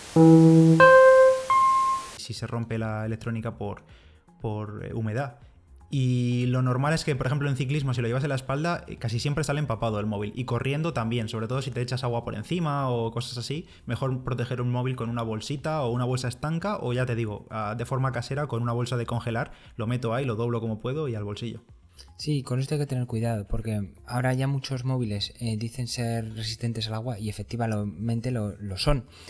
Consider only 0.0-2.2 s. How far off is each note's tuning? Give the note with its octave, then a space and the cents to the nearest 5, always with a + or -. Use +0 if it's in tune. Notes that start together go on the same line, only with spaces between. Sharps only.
E3 -25
C5 +0
C6 +25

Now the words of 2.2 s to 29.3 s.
si se rompe la electrónica por, por eh, humedad. Y lo normal es que, por ejemplo, en ciclismo, si lo llevas en la espalda, eh, casi siempre sale empapado el móvil. Y corriendo también, sobre todo si te echas agua por encima o cosas así, mejor proteger un móvil con una bolsita o una bolsa estanca o ya te digo, de forma casera con una bolsa de congelar, lo meto ahí, lo doblo como puedo y al bolsillo. Sí, con esto hay que tener cuidado porque ahora ya muchos móviles eh, dicen ser resistentes al agua y efectivamente lo, lo son.